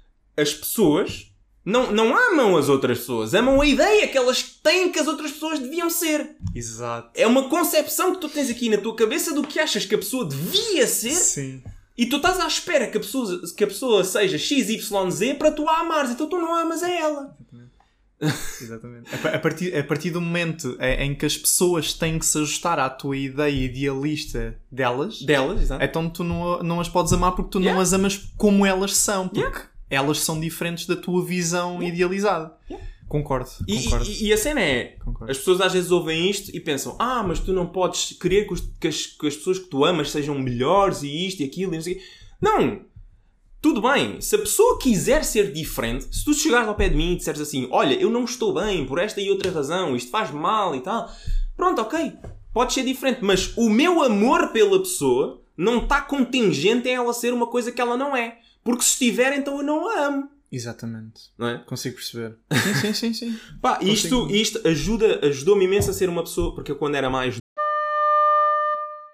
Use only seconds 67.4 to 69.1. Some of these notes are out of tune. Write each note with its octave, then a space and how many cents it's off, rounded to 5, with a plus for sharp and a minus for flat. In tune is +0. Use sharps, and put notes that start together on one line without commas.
D5 +40